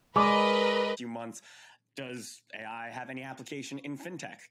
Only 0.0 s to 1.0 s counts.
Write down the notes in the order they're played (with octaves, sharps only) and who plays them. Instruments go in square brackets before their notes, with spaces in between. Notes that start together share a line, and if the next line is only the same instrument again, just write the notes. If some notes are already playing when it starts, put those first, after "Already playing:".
[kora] G#3 [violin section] A#4 B4 D#5 [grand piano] D5 D6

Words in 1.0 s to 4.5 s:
few months, does AI have any application in fintech?